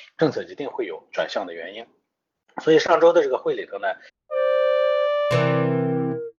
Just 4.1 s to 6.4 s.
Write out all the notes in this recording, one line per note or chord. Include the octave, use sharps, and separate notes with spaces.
C5 D5
C3 E3 A#4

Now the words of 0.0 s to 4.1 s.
政策一定会有转向的原因。所以上周的这个会里头呢，